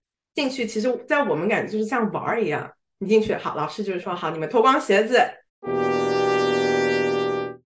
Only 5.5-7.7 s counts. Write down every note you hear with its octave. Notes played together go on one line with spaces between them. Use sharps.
E2 B2 A#3 D4 G4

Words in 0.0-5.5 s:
进去，其实在我们感觉就是像玩儿一样，你进去好，老师就是说好，你们脱光鞋子。